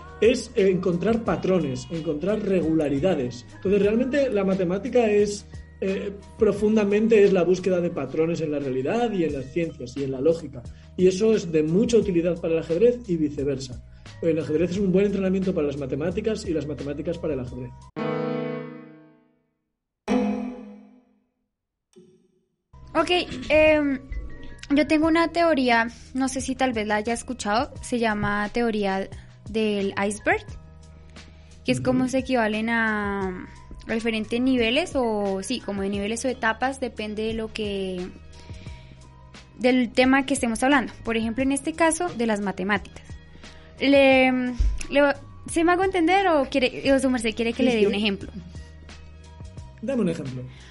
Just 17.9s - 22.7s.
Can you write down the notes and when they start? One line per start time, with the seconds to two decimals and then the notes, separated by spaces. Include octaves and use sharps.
17.96 D#3 A3 B3
20.08 G#3 A#3 B3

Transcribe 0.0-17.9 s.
es encontrar patrones, encontrar regularidades. Entonces, realmente la matemática es eh, profundamente es la búsqueda de patrones en la realidad y en las ciencias y en la lógica. Y eso es de mucha utilidad para el ajedrez y viceversa. El ajedrez es un buen entrenamiento para las matemáticas y las matemáticas para el ajedrez.